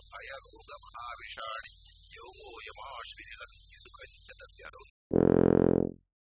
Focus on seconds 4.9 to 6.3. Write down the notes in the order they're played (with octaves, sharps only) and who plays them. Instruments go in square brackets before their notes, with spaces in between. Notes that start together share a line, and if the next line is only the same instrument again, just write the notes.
[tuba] F1